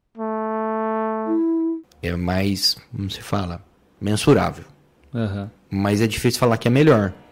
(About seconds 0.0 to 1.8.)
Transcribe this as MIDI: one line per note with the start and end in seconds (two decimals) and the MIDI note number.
0.18 1.38 57
1.27 1.72 64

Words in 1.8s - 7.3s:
É mais, como se fala, mensurável. Uhum. Mas é difícil falar que é melhor,